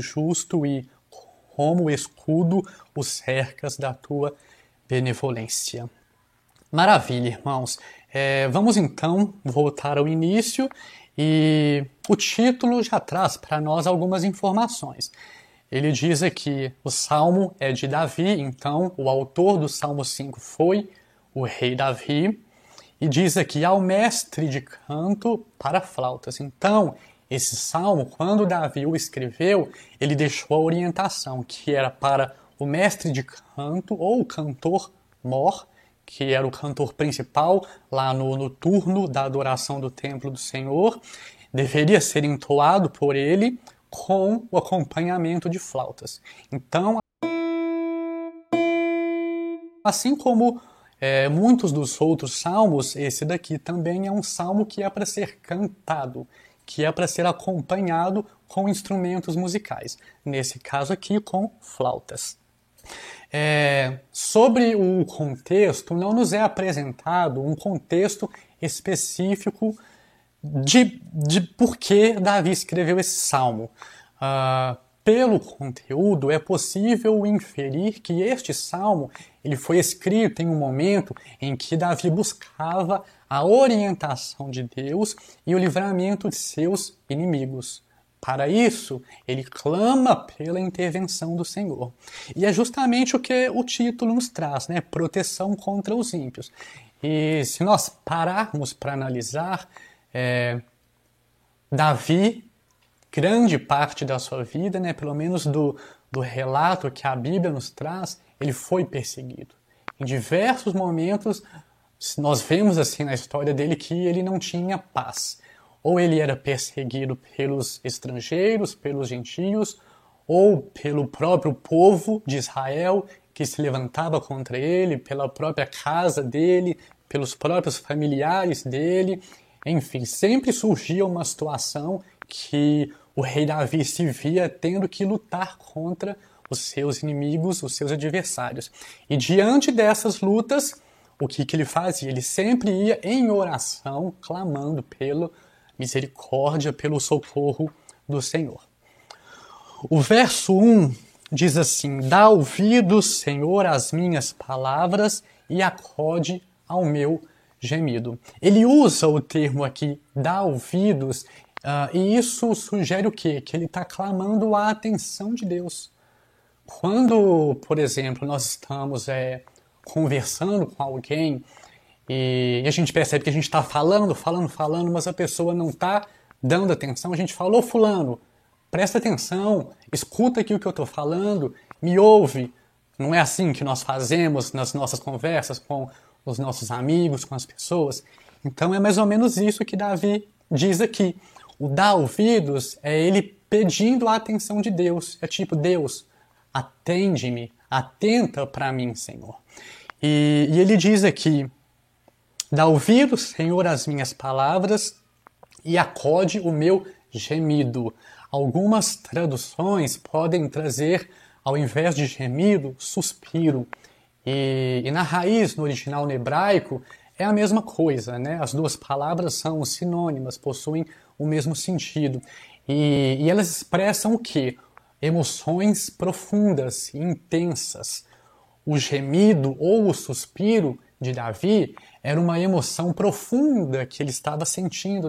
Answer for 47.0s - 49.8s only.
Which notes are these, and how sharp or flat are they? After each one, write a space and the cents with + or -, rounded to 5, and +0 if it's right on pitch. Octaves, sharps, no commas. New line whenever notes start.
E4 +10
E4 +35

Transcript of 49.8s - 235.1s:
assim como é, muitos dos outros salmos, esse daqui também é um salmo que é para ser cantado, que é para ser acompanhado com instrumentos musicais. Nesse caso aqui, com flautas. É, sobre o contexto, não nos é apresentado um contexto específico de, de por que Davi escreveu esse salmo. Uh, pelo conteúdo, é possível inferir que este salmo ele foi escrito em um momento em que Davi buscava a orientação de Deus e o livramento de seus inimigos. Para isso, ele clama pela intervenção do Senhor. E é justamente o que o título nos traz, né? Proteção contra os ímpios. E se nós pararmos para analisar, é, Davi grande parte da sua vida, né, pelo menos do, do relato que a Bíblia nos traz, ele foi perseguido. Em diversos momentos, nós vemos assim na história dele que ele não tinha paz. Ou ele era perseguido pelos estrangeiros, pelos gentios, ou pelo próprio povo de Israel que se levantava contra ele, pela própria casa dele, pelos próprios familiares dele. Enfim, sempre surgia uma situação que o rei Davi se via tendo que lutar contra os seus inimigos, os seus adversários. E diante dessas lutas, o que, que ele fazia? Ele sempre ia em oração, clamando pela misericórdia, pelo socorro do Senhor. O verso 1 diz assim: Dá ouvido, Senhor, às minhas palavras e acode ao meu gemido. Ele usa o termo aqui, dá ouvidos, uh, e isso sugere o quê? Que ele está clamando a atenção de Deus. Quando, por exemplo, nós estamos é, conversando com alguém e, a gente percebe que a gente está falando, falando, falando, mas a pessoa não está dando atenção, a gente falou, fulano, presta atenção, escuta aqui o que eu estou falando, me ouve. Não é assim que nós fazemos nas nossas conversas com os nossos amigos, com as pessoas. Então é mais ou menos isso que Davi diz aqui. O dar ouvidos é ele pedindo a atenção de Deus. É tipo, Deus, atende-me, atenta para mim, Senhor. E, e, ele diz aqui: dá ouvidos, Senhor, às minhas palavras e acode o meu gemido. Algumas traduções podem trazer, ao invés de gemido, suspiro. E, e, na raiz, no original no hebraico, é a mesma coisa, né? As duas palavras são sinônimas, possuem o mesmo sentido. E, e elas expressam o que? Emoções profundas e intensas. O gemido ou o suspiro de Davi era uma emoção profunda que ele estava sentindo